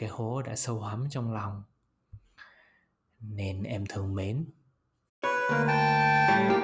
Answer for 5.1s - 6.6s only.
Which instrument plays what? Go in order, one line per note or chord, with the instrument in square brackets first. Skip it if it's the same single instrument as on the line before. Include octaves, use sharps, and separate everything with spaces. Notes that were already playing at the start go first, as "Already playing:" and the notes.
[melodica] B4 [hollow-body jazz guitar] C#5
[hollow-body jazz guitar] D2 A#3
[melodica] G5 A5
[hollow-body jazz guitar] A2 G3 C#5
A#3 G4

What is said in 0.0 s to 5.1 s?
cái hố đã sâu hắm trong lòng. Nên em thương mến,